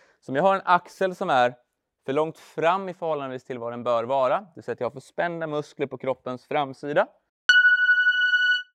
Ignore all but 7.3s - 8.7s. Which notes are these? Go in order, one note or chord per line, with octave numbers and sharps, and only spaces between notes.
F#6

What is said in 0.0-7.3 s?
Så om jag har en axel som är för långt fram i förhållande till vad den bör vara, det vill säga att jag har för spända muskler på kroppens framsida